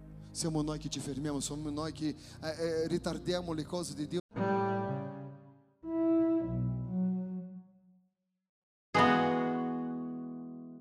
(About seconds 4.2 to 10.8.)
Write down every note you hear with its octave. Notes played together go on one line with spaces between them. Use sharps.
A2 G3
C#3
E4
B1
F#3
E3 G#3 B3 F#4 G#4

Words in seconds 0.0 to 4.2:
Siamo noi che ci fermiamo, siamo noi che eh, eh, ritardiamo le cose di Dio